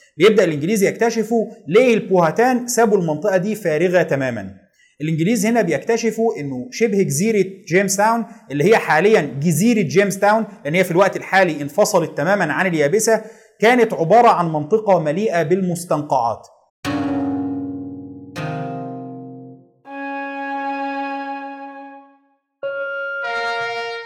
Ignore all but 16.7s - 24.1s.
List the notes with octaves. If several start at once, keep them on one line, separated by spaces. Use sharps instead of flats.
G2 A#2 C#3 C#4 F#4
C3 D#3 F3
C#4 G#5
C#5 F6
A#4 F5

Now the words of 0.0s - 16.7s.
بيبدأ الانجليز يكتشفوا ليه البوهتان سابوا المنطقة دي فارغة تماما. الإنجليز هنا بيكتشفوا إنه شبه جزيرة جيمس تاون اللي هي حاليا جزيرة جيمس تاون لأن هي في الوقت الحالي انفصلت تماما عن اليابسة كانت عبارة عن منطقة مليئة بالمستنقعات.